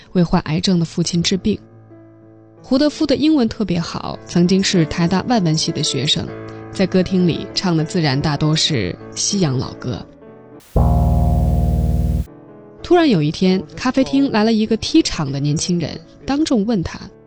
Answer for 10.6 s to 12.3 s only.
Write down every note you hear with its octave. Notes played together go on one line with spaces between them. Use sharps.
A#1 D#2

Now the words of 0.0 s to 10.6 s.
为患癌症的父亲治病。胡德夫的英文特别好，曾经是台大外文系的学生，在歌厅里唱的自然大多是西洋老歌。